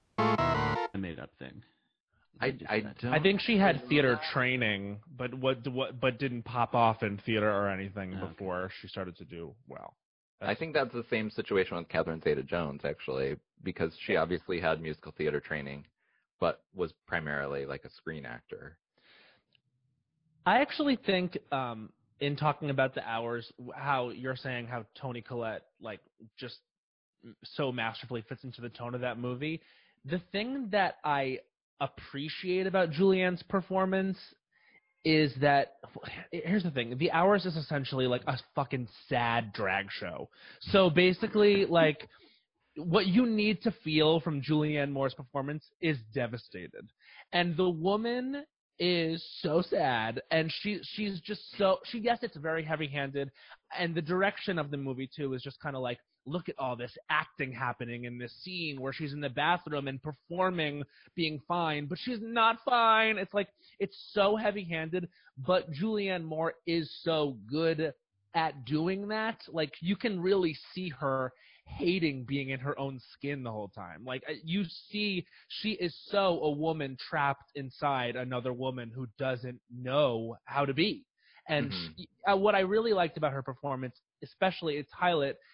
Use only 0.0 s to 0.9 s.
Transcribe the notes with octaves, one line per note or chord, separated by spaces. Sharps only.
A2 G#3 A3 F4 C6 C#6
D#2 B2 E4 E5 A#5 C6
D2 A2 A#3 F#5 B5 C6
F4 A4 A#4